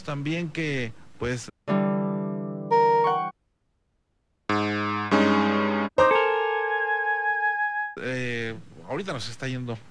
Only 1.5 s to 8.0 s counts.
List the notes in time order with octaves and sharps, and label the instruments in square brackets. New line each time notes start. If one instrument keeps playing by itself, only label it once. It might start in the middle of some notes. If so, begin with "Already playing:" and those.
[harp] D3 E3 G3
[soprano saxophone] A#4
[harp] F#5 G5 C#6
[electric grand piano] G#2
G2 G#3 C#4 D#4
[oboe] D#4 [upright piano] C5 A#5 D6
[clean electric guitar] A4 A#4 [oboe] G#5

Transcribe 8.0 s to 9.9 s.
eh, ahorita nos está yendo